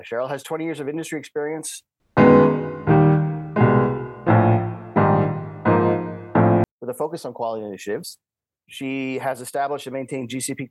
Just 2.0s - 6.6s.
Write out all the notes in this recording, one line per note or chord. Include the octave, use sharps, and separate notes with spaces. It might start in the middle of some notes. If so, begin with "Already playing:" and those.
G1 F#2 D#3 G#3 B3
D#2 D#3 G3
C2 B2 G#3
A#1 A2 F3
A#1 G#2 D#3 G3
G#2 F3 A#3 D#4
A#1 A2 F3 A3 C4